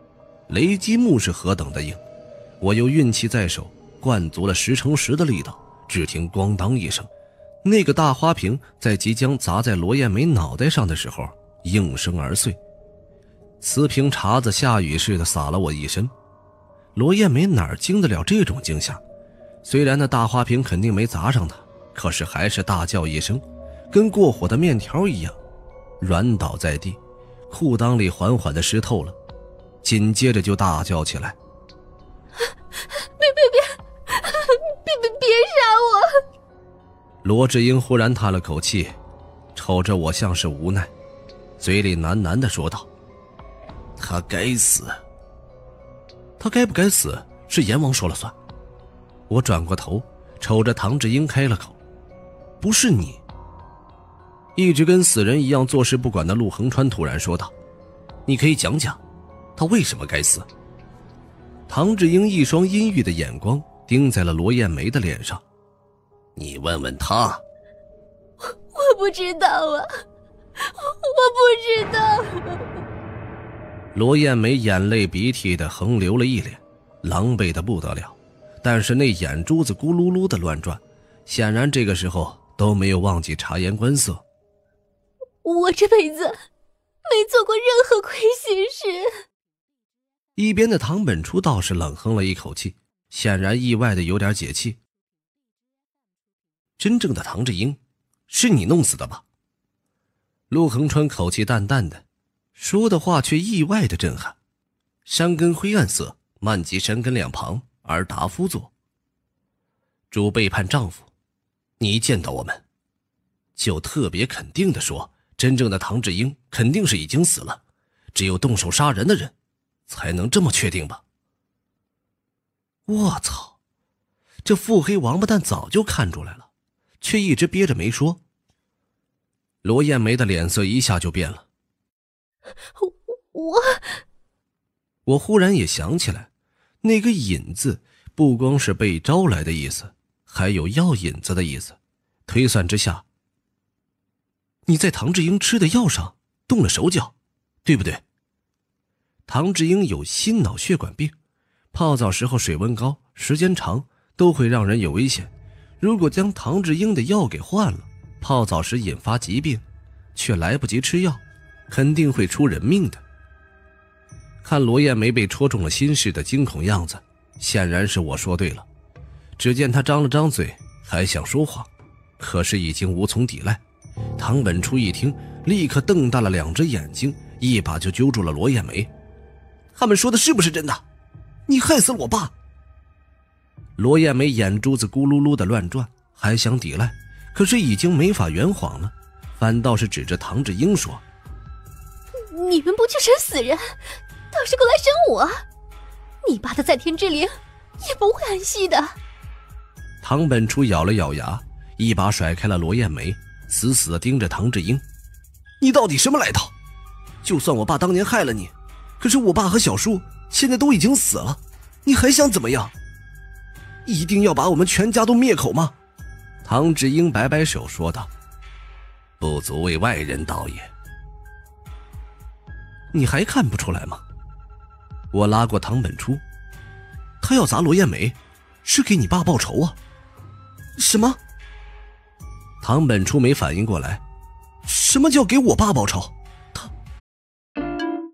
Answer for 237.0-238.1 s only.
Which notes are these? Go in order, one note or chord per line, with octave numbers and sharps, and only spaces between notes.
G#1 D4 F4
E4